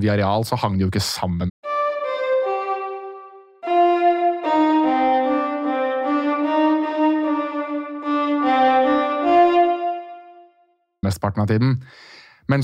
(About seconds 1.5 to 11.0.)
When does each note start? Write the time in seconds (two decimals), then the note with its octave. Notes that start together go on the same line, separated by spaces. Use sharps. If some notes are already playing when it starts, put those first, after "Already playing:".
1.65 D5
2.05 C5
2.45 G4
3.64 F4
4.44 D#4
4.84 C4
5.25 D4
5.64 C4
6.04 D4
6.44 D#4
6.84 D#4
7.24 D4
8.04 D4
8.43 C4
8.84 D4
9.24 F4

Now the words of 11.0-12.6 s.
mesteparten av tiden. Men